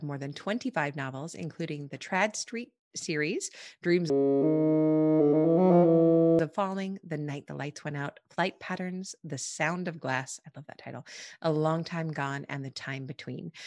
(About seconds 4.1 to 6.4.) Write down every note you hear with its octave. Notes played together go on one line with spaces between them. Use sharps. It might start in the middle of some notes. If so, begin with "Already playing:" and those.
Already playing: C#3
D#3
D3
D#3
E3
F#3
F3
E3